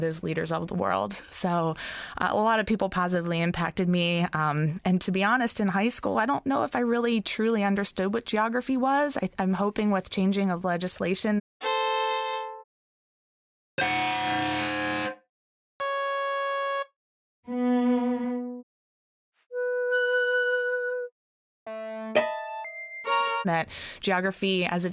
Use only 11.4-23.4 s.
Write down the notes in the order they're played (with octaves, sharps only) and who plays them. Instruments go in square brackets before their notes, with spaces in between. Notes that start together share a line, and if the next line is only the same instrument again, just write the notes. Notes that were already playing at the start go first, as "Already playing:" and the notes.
[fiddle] A4 C5
[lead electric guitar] C5 F#5
[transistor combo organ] C#5
[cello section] B3
[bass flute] B4
[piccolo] F#6
[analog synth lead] A3
[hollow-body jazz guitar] D#5 E5 B5 [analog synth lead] A5
[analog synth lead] C7
[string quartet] A#4 C#5 A#5 [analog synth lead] C#6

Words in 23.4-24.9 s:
that geography, as it